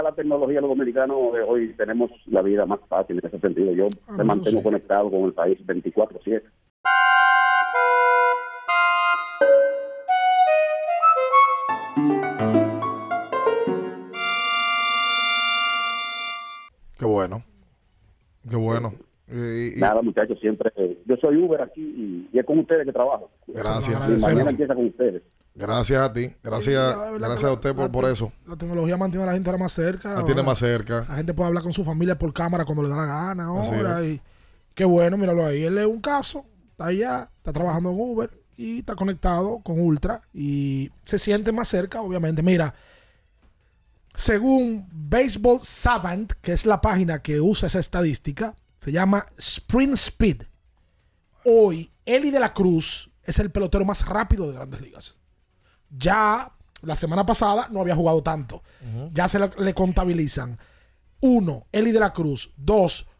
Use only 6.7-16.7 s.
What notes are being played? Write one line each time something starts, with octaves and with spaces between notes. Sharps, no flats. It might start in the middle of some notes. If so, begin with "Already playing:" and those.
F#5 G5 C6 F6
B4 F5
F5 C6 D#6 F6
C#5
F#5
D#5
F5
E6
C5
C#6
A5
D3
G4
F#5
A2
E4
C#6
F5
C5
A#4
F#3
F5 D6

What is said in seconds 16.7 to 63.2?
Qué bueno. Qué bueno. Y- y- Nada, muchachos, siempre. eh, yo soy Uber aquí y, y es con ustedes que trabajo. Gracias. Y mañana Gracias. empieza con ustedes. Gracias a ti. Gracias, gracias a la- usted por, la- por eso. La tecnología mantiene a la gente ahora más cerca. La tiene más cerca. La gente puede hablar con su familia por cámara cuando le da la gana ahora. Y qué bueno, míralo ahí. Él es un caso, está allá, está trabajando en Uber y está conectado con Ultra y se siente más cerca, obviamente. Mira, según Baseball Savant, que es la página que usa esa estadística, se llama Sprint Speed. Hoy, Eli de la Cruz es el pelotero más rápido de grandes ligas. Ya la semana pasada no había jugado tanto. Ya se le, le contabilizan. Uno, Eli de la Cruz. Dos,